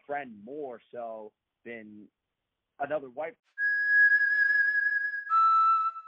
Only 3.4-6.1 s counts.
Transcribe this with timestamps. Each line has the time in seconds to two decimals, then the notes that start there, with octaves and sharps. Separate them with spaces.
3.58 G#6
5.30 E6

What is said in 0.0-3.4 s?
friend more so than another white